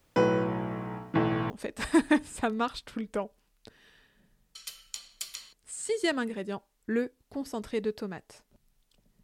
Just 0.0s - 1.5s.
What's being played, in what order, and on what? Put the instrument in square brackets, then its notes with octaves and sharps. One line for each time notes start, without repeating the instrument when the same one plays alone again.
[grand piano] B1 A2 F#3 B4
B1 A2 E3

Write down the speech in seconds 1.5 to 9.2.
en fait. ça marche tout le temps. Sixième ingrédient, le concentré de tomate.